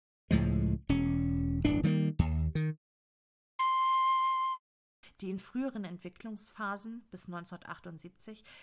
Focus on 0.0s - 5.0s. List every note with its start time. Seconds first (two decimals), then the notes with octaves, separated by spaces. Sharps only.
0.31 C#2 A2 F3 G#3
0.89 E1 C#4
1.65 D1 G1 E3 D4
1.83 D#3 G3 A3 A#3
2.19 D#2
2.55 D#3
3.59 C6